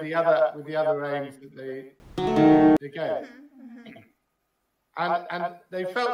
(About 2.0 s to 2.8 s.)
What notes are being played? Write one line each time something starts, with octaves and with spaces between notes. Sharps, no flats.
F#3
A3
D#3